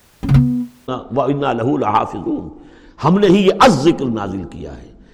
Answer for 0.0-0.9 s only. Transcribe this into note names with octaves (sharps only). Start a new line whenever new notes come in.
C#4
C#3
B3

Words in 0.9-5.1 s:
و انا لہو لحافظون۔ ہم نے ہی یہ از ذکر نازل کیا ہے۔